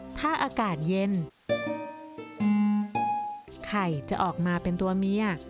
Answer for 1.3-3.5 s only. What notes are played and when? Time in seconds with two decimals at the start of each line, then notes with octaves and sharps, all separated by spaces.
1.49 D5
1.66 D#4
2.18 A4
2.40 G#3
2.95 G#5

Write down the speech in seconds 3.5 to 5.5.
ไข่จะออกมาเป็นตัวเมีย